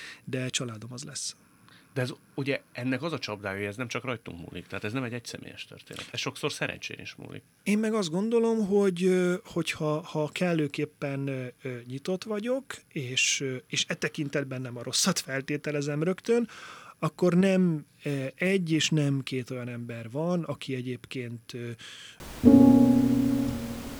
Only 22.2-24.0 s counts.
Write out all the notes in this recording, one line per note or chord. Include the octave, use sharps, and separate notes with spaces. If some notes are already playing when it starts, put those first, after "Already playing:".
B2 A#3 C#4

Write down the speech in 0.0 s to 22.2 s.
de családom az lesz. De ez ugye ennek az a csapdája, hogy ez nem csak rajtunk múlik, tehát ez nem egy egyszemélyes történet. Ez sokszor szerencsén is múlik. Én meg azt gondolom, hogy, hogy ha, ha kellőképpen nyitott vagyok, és, és e tekintetben nem a rosszat feltételezem rögtön, akkor nem egy és nem két olyan ember van, aki egyébként